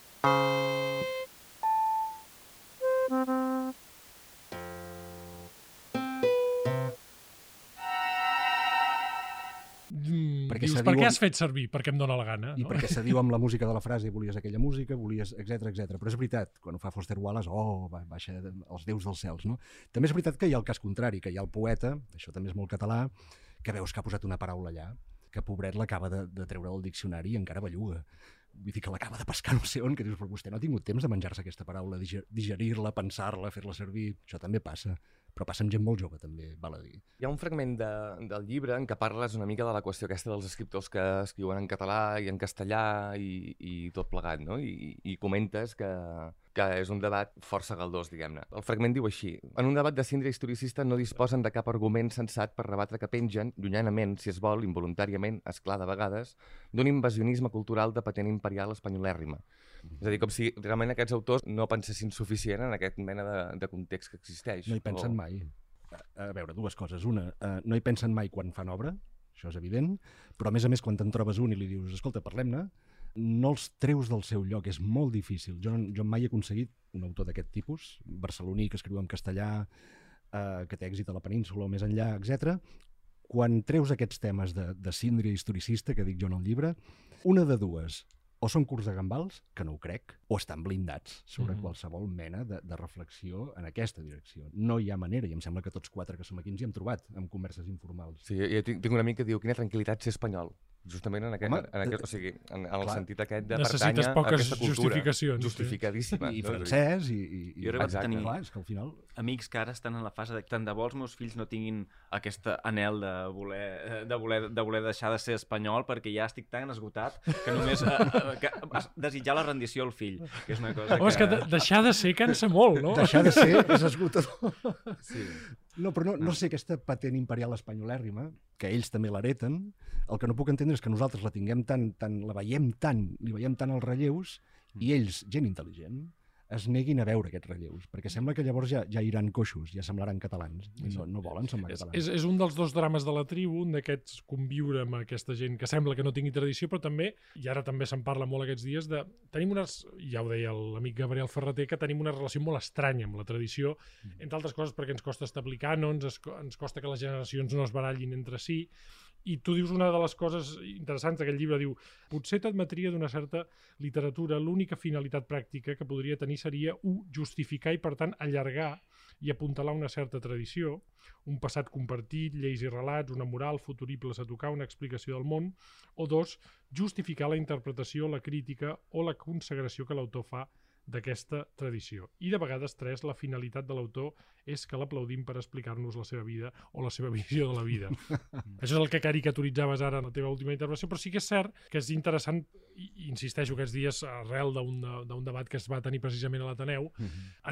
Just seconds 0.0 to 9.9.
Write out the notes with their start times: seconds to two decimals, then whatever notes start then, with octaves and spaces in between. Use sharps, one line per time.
0.24 C#3 C5
1.63 A5
2.81 C5
3.09 C4
3.26 C4
4.52 F2
5.94 C4
6.23 B4
6.65 C3
7.81 F#5 G5 A#5 B5 E6